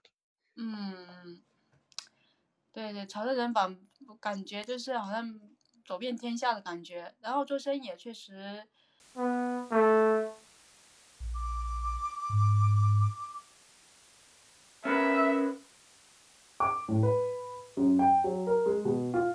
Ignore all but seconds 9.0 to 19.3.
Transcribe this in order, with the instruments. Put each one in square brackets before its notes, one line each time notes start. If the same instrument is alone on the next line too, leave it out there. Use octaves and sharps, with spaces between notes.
[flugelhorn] B3
A3
[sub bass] A#1
[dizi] D6
[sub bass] G#2
[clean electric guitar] C#4 A#4 B4 [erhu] E5
[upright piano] D6
A2
B4
F#2
G5
F#3
A#4
G#3
B2
F4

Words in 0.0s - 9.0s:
嗯。对 对，潮汕人把感觉就是好像走遍天下的感觉，然后做生意也确实，